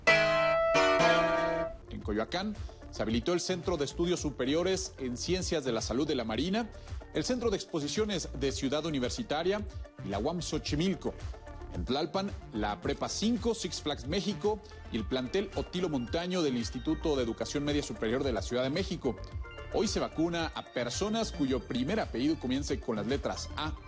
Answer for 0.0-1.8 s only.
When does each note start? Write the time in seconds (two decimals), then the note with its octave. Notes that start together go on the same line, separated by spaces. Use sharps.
0.07 D#3 G#3 E5
0.74 D4 F#4 A#4
0.99 E3 A#3 D#4